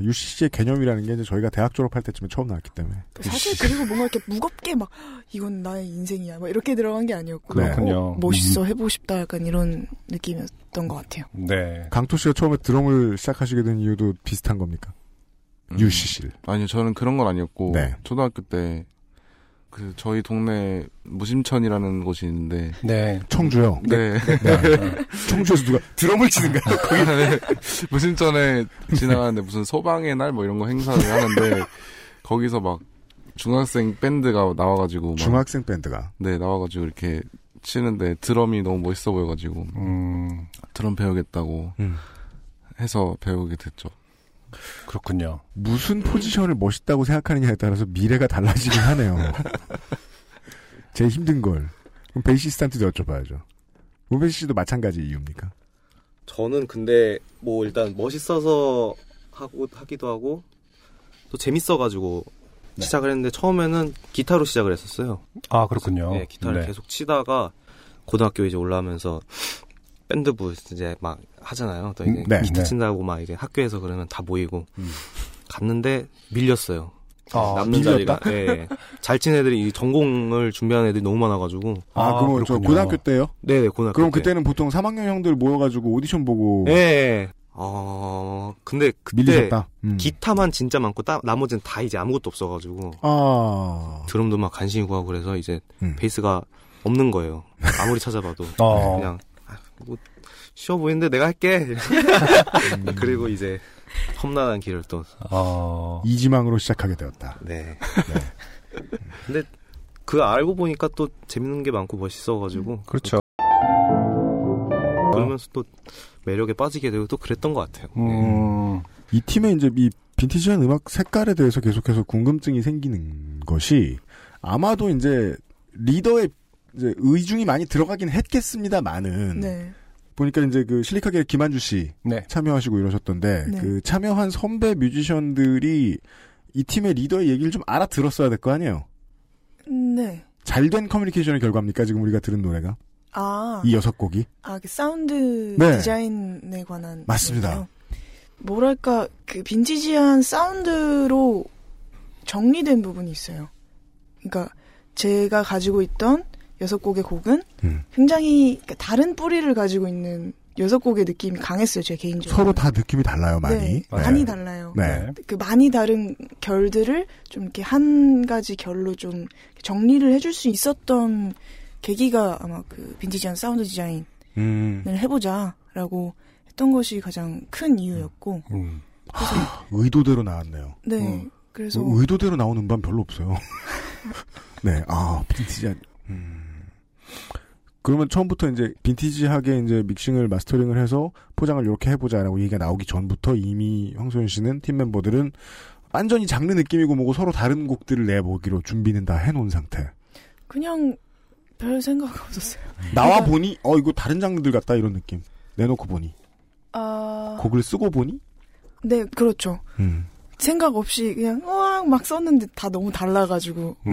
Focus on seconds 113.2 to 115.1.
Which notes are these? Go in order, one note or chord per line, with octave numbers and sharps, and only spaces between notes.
A5
G5
A1 F5
A2 E3 A3
A1
A2 G3
D2 D5
D5
F3 A#5